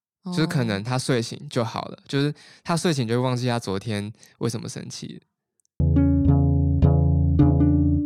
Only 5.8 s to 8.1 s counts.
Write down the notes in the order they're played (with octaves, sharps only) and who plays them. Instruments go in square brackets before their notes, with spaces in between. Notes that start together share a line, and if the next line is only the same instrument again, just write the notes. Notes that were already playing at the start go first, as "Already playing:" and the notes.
Already playing: [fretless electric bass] E2 C#3
C#4
E2 C#3
E2 C#3
E2 C#3 D4
D4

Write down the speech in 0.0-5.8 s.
就是可能他睡醒就好了，就是他睡醒就会忘记他昨天为什么生气。